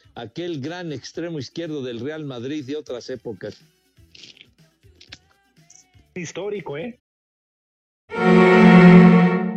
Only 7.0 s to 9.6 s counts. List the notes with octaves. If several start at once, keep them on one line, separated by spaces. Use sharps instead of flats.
F3 F#3 A3 F#4 A4 A#4